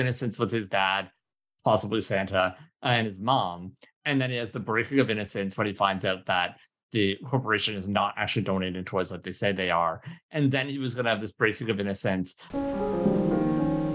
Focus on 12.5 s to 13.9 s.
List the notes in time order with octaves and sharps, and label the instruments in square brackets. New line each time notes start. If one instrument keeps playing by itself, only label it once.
[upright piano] C#4
[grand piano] G3
[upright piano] G#4
[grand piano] F3
[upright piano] G3
[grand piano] D#3
F3
[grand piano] D#3 [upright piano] A#3
[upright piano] C#4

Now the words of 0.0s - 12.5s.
innocence with his dad, possibly Santa, and his mom, and then he has the breaking of innocence when he finds out that the corporation is not actually donating toys like they say they are. And then he was going to have this breaking of innocence